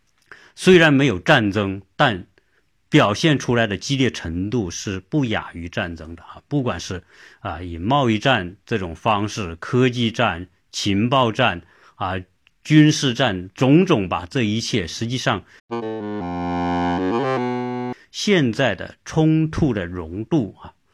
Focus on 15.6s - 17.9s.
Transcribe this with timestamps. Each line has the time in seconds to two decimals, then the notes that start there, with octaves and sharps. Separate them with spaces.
15.71 A#2
15.82 A2
16.01 G#2
16.21 F2
16.99 F#2
17.11 A#2
17.19 C#3
17.24 C3
17.38 B2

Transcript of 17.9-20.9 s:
现在的冲突的浓度啊